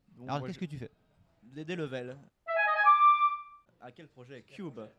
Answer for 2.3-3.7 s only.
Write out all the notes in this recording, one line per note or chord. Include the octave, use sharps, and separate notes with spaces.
E5
G#5
D#5
G#5
D6